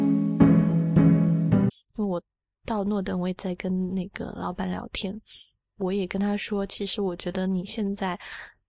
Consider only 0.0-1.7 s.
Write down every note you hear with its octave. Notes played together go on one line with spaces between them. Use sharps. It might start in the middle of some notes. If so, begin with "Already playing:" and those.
Already playing: E3 G#3 C#4
E3 G#3 C#4
E3 G#3 C#4
B2 G3 B3